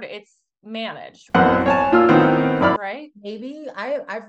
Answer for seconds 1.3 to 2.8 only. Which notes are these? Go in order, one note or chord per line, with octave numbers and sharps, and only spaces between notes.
A1 F#2 B3 C4 F#5 F#6
C#5 G#5 A5
A#2 F4 E6 F6
A2 D#3 B3 C4 D#4
F#2 E4 D5 B5 F6